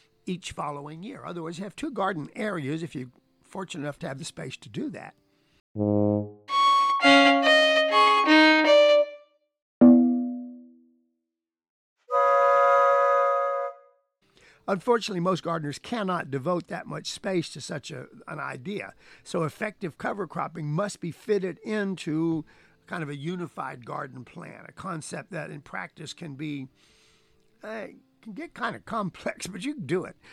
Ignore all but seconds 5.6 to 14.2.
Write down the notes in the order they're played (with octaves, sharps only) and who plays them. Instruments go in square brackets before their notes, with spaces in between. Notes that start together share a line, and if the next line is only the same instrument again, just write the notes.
[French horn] G#2
[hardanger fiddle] C#6
C#4 F5
D#5
G#4 C#6
D#4
D5
[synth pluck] B3 E4 D5 F5
[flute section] B4 C#5 F5 D#6